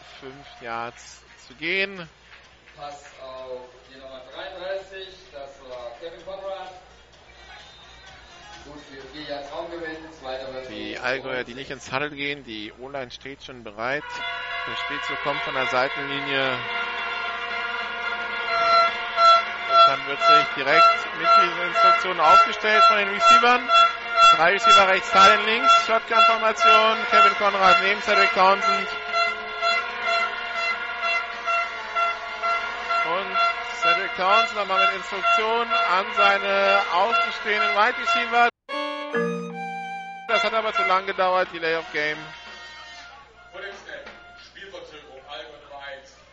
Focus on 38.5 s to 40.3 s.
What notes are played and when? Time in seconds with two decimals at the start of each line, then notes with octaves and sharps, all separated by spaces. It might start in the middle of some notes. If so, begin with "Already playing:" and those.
38.69 D4 C#5
39.13 F3 A#3 A#4 D#6
39.53 G5